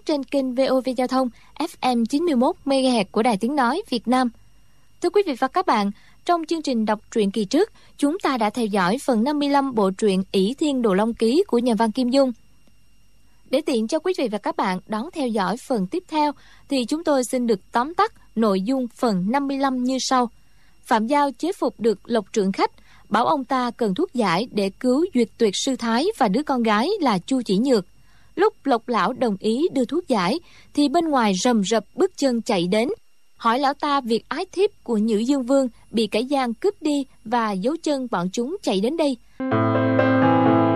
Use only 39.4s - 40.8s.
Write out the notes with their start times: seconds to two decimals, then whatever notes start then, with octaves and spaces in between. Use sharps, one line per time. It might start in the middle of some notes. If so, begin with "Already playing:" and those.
Already playing: C4
39.51 A2
39.75 C4
39.99 C4
40.22 E3
40.45 A2